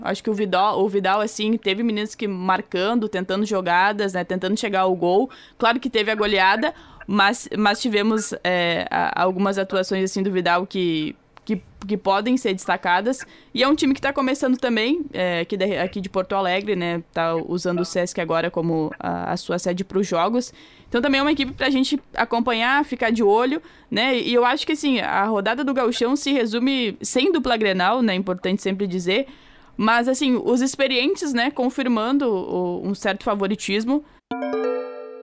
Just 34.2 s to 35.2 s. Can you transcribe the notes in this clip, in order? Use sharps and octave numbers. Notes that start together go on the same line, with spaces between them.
C4
D5
A4
B4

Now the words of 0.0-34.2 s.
Acho que o Vidal, o Vidal assim, teve meninos que marcando, tentando jogadas, né, tentando chegar ao gol. Claro que teve a goleada, mas, mas tivemos é, algumas atuações assim do Vidal que, que, que podem ser destacadas. E é um time que está começando também, é, aqui, de, aqui de Porto Alegre, né? Tá usando o Sesc agora como a, a sua sede para os jogos. Então também é uma equipe para a gente acompanhar, ficar de olho, né? E eu acho que assim, a rodada do Gauchão se resume sem dupla Grenal, né? Importante sempre dizer. Mas assim, os experientes, né, confirmando o, um certo favoritismo.